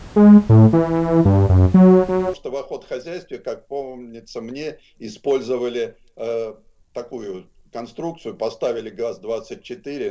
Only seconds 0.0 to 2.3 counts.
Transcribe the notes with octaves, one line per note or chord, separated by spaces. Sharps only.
G#3
A2
E3
G2
F#2
F#3
F#3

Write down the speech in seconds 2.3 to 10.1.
что в охотхозяйстве, как помнится мне, использовали э, такую конструкцию, поставили ГАЗ-24